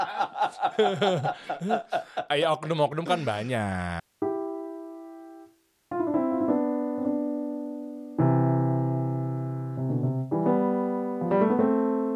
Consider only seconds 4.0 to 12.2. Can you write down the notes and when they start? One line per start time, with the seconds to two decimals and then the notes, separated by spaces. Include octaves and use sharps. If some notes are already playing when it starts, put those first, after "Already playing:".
4.22 E4 G4
5.91 F4
6.00 E4
6.07 D4
6.14 C4 E4
6.31 F4
6.40 E4
6.48 B3 D4
6.98 C4
7.05 B3 D4
8.18 C3 E3
9.77 C3
9.89 B2 D3
10.03 C3
10.31 E3 G3
10.46 G3 B3
11.21 F3
11.31 G3
11.41 A3
11.50 B3
11.59 A3 C4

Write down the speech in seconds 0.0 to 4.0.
Ayo oknum-oknum kan banyak.